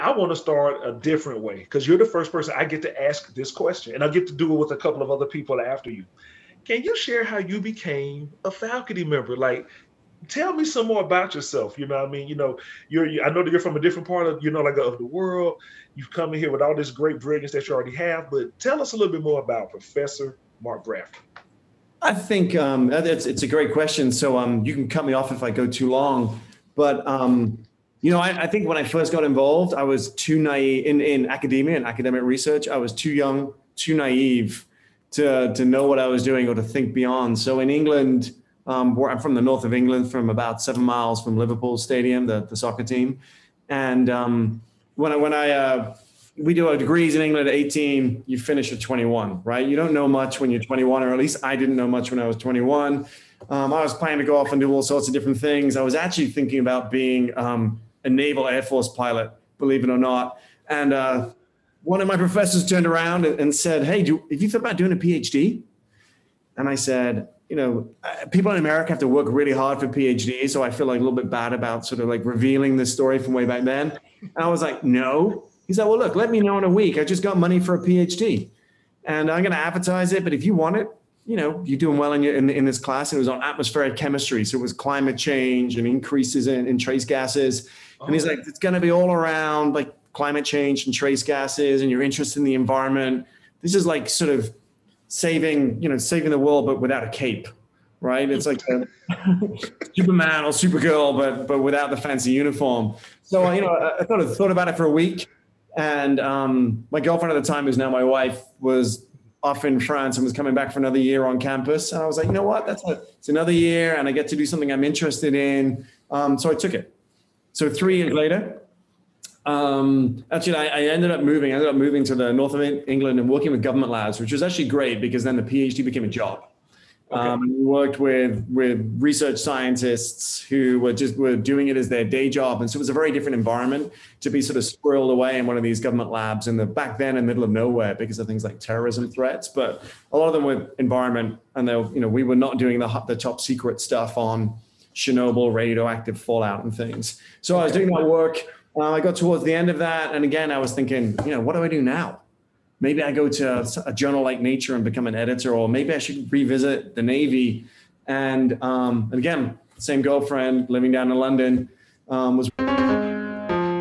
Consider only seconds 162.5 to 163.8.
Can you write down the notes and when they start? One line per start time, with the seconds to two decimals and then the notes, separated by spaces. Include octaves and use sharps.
162.59 C4
162.67 C#4
162.78 C4
162.89 G#3
163.49 F3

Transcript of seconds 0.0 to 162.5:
I want to start a different way because you're the first person I get to ask this question, and I get to do it with a couple of other people after you. Can you share how you became a faculty member? Like, tell me some more about yourself. You know what I mean? You know, you're I know that you're from a different part of, you know, like of the world. You've come in here with all this great brilliance that you already have, but tell us a little bit more about Professor Mark Bradford. I think um, it's, it's a great question. So um, you can cut me off if I go too long. But um, you know, I, I, think when I first got involved, I was too naive in, in academia and academic research. I was too young, too naive to, to know what I was doing or to think beyond. So in England, um, where I'm from the north of England, from about seven miles from Liverpool Stadium, the, the soccer team. And um, when I, when I, uh, we do our degrees in England at 18, you finish at 21, right? You don't know much when you're 21, or at least I didn't know much when I was 21. Um, I was planning to go off and do all sorts of different things. I was actually thinking about being um, a naval Air Force pilot, believe it or not. And uh, one of my professors turned around and, said, Hey, do, have you thought about doing a PhD? And I said, you know, uh, people in America have to work really hard for PhDs. So I feel like a little bit bad about sort of like revealing this story from way back then. And I was like, no. He said, well, look, let me know in a week. I just got money for a PhD and I'm going to advertise it. But if you want it, you know, you're doing well in, your, in, in, this class. It was on atmospheric chemistry. So it was climate change and increases in, in trace gases. Oh. And he's like, it's going to be all around like climate change and trace gases and your interest in the environment. This is like sort of saving, you know, saving the world, but without a cape, right? It's like Superman or Supergirl, but but without the fancy uniform. So you know, I, I thought thought about it for a week, and um, my girlfriend at the time, who's now my wife, was off in France and was coming back for another year on campus. And I was like, you know what? That's a, it's another year, and I get to do something I'm interested in. Um, so I took it. So three years later, um, actually, I, I, ended up moving. I ended up moving to the north of England and working with government labs, which was actually great because then the PhD became a job. Okay. Um, we worked with with research scientists who were just were doing it as their day job, and so it was a very different environment to be sort of squirreled away in one of these government labs in the back then in the middle of nowhere because of things like terrorism threats. But a lot of them were environment, and they were, you know we were not doing the the top secret stuff on Chernobyl, radioactive fallout, and things. So okay. I was doing that work uh, I got towards the end of that, and again, I was thinking, you know, what do I do now? Maybe I go to a journal like Nature and become an editor, or maybe I should revisit the Navy. And, um, and again, same girlfriend living down in London, um, was